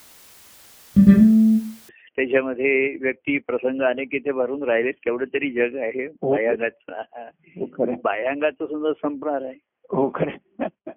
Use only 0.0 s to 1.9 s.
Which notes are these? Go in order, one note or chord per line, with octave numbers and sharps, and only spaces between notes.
G3
G3
A3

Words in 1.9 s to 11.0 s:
त्याच्यामध्ये व्यक्ती प्रसंग अनेक इथे भरून राहिलेत. केवढं तरी जग आहे हो. बाह्यांगाचं हो. बाह्यांगाचं सुद्धा संपणार आहे. हो खरं